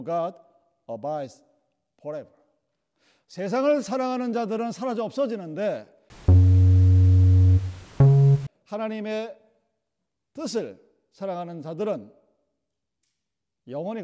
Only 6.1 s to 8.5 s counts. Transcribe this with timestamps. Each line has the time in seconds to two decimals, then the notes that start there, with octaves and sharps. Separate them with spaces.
6.28 F#2
8.00 C#3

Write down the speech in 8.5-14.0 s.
하나님의 뜻을 사랑하는 자들은 영원히